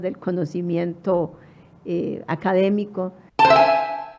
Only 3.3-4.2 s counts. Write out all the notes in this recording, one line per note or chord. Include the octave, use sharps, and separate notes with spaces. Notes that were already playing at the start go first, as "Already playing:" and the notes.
A5
C5
E5
G#5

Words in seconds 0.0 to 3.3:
del conocimiento eh, académico,